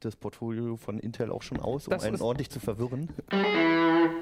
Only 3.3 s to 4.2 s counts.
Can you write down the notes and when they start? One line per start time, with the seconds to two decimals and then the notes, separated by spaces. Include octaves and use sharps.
3.33 G3
3.43 G#4
3.54 E3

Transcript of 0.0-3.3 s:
das Portfolio von Intel auch schon aus, um das einen ordentlich zu verwirren.